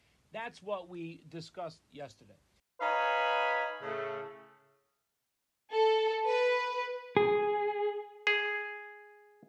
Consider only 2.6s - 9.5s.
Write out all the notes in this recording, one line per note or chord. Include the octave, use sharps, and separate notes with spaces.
D#4 B4 C#5 F5 G#5 B5
A2 C#3 A3
A4
B4
G#4
G#4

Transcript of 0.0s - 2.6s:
that's what we discussed yesterday.